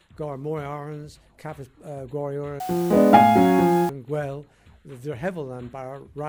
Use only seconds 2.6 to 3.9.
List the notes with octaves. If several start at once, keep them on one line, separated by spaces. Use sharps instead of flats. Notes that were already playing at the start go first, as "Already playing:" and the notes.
Already playing: F#5
F3
G#3 B3 D4
A2 F5 G#5
F#3 C#4
F3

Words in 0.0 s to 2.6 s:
Gar Moy Arons, Capas uh, Gwarior